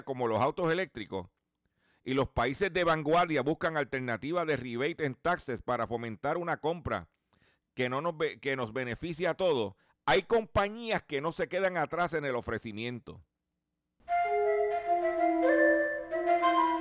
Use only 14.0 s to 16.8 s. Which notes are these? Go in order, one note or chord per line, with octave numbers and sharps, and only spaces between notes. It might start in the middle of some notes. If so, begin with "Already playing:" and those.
F5
G#4
E5
F5
F5
F4 F5
E5
E4 F5
C5
D5
F4 E5
F5
E4 C6
B5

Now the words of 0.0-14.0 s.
como los autos eléctricos y los países de vanguardia buscan alternativas de rebate en taxes para fomentar una compra que, no nos, que nos a todos, hay compañías que no se quedan atrás en el ofrecimiento.